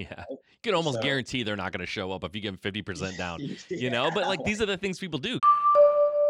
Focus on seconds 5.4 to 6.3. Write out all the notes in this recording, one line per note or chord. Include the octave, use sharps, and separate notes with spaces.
D6
D5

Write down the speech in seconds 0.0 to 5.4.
Yeah, you can almost So- guarantee they're not going to show up if you give them fifty percent down. You know, but like these are the things people do.